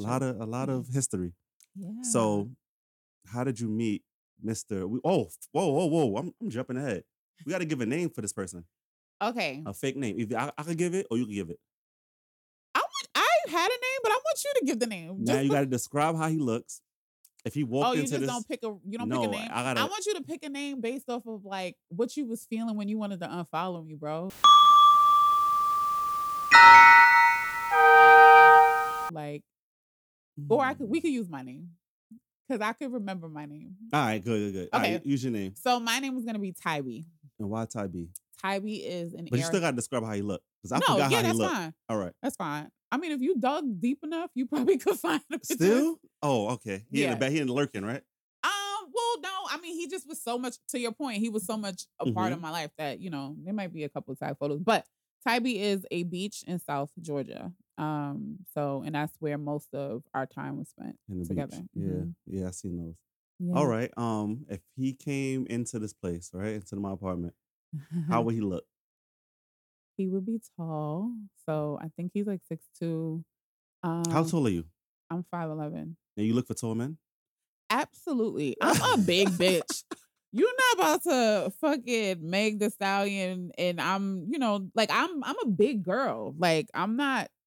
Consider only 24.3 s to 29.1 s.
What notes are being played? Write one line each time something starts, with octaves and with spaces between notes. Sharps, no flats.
D6
A#5 E6 F#6 A#6 B6 D#7
C#7
A#4 G5 D#6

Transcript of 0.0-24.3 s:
a lot of a lot of mm-hmm. history. yeah. So, how did you meet Mister? Oh, whoa, whoa, whoa! I'm, I'm jumping ahead. We got to give a name for this person, okay. a fake name. Either I, I could give it, or you could give it. Had a name, but I want you to give the name. Now Just you got to describe how he looks. If he walked Oh, you into just this, don't pick a you don't no, pick a name. I gotta. I want you to pick a name based off of like what you was feeling when you wanted to unfollow me, bro.